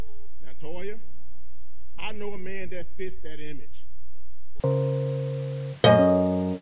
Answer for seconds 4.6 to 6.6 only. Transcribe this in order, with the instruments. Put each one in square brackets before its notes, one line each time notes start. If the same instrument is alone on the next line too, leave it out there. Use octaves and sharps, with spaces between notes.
[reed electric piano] C#3 A#4 C5
[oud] F#2 D#5 [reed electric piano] A#2 A3
[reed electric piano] C#4